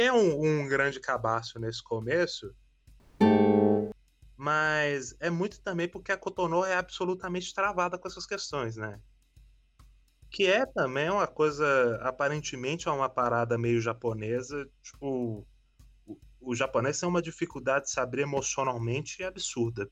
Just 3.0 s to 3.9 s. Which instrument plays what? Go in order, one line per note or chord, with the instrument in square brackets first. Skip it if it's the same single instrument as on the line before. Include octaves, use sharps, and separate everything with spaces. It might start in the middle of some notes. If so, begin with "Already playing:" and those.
[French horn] G#2 [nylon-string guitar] A3 G4 A4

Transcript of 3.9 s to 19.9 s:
mas é muito também porque a Cotonou é absolutamente travada com essas questões, né? Que é também uma coisa, aparentemente é uma parada meio japonesa, tipo. o- O japonês tem uma dificuldade de se abrir emocionalmente absurda,